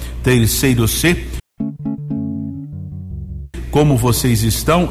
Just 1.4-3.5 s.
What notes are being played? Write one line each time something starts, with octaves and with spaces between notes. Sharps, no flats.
D3 A3 C#4
D3
A3 C#4
D3
A3 C#4
F#2
D3
D3
F#2
F#2
C#2
C#2